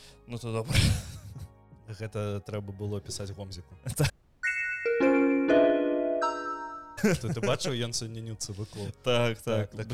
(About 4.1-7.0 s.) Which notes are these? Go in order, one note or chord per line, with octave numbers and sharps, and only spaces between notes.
F#6 A#6 C7 C#7 E7
A#4
C#4 F4 A#4 C5 D7
D4 F4 G#4 B4 D#5 E5
A#5 E6 G6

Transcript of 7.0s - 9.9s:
Ты бачыў ён сёння нюцы выклаў так так, так, так.